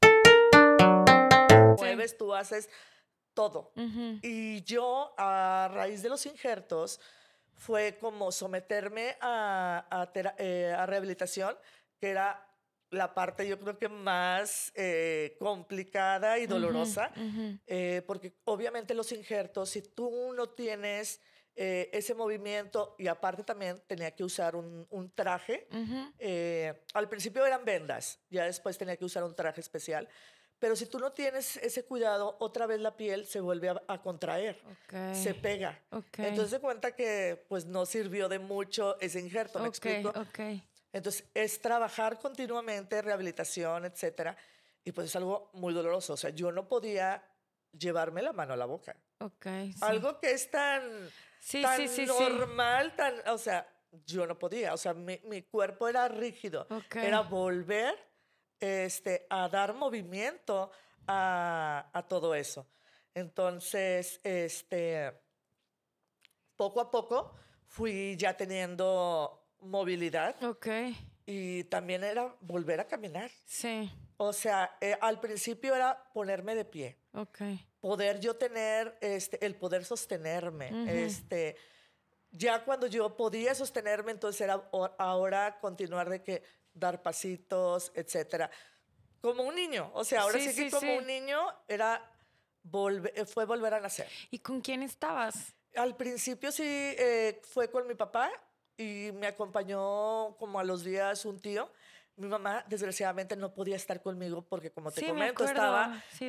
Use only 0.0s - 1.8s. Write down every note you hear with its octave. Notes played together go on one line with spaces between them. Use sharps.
A4
A#4
D4
F#3
C4
C4
A2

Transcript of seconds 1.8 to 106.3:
mueves, tú haces todo. Y yo, a raíz de los injertos, fue como someterme a, eh, a rehabilitación, que era la parte yo creo que más eh, complicada y dolorosa, porque obviamente los injertos, si tú no tienes eh, ese movimiento y aparte también tenía que usar un, un traje, eh, al principio eran vendas, ya después tenía que usar un traje especial, pero si tú no tienes ese cuidado, otra vez la piel se vuelve a, a contraer, se pega. Entonces se cuenta que pues no sirvió de mucho ese injerto, ¿me Ok, explico? Entonces, es trabajar continuamente, rehabilitación, etcétera. Y pues es algo muy doloroso. O sea, yo no podía llevarme la mano a la boca. Ok. sí. Algo que es tan, Sí, tan sí, normal, tan, o sea, yo no podía. O sea, mi, mi cuerpo era rígido. Ok. Era volver este, a dar movimiento a, a todo eso. Entonces, este, poco a poco fui ya teniendo movilidad Ok. y también era volver a caminar. Sí. O sea, eh, al principio era ponerme de pie, Ok. poder yo tener este, el poder sostenerme. este, ya cuando yo podía sostenerme, entonces era ahora continuar de que dar pasitos, etcétera. Como un niño, o sea, ahora Sí, sí, que sí, como sí. un niño era volve- eh, fue volver a nacer. ¿Y con quién estabas? Al principio sí eh, fue con mi papá y me acompañó como a los días un tío. Mi mamá, desgraciadamente, no podía estar conmigo porque, como te Sí, me comento, estaba, Sí,